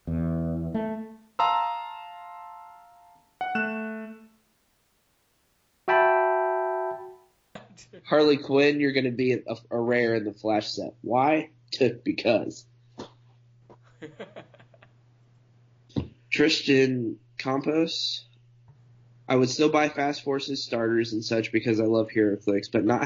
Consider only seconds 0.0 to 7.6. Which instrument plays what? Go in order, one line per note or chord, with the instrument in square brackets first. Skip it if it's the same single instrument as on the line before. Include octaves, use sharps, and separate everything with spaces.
[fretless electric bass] E2
A3
[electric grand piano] F5 A5 A#5 C6 D#6 E6
F#5
A3 F#6 E7
[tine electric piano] F#4 E5 G5 A5 B5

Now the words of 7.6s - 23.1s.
Harley Quinn, you're going to be a, a rare in the Flash set. Why? because. Tristan Campos. I would still buy Fast Forces starters and such because I love HeroClix, but not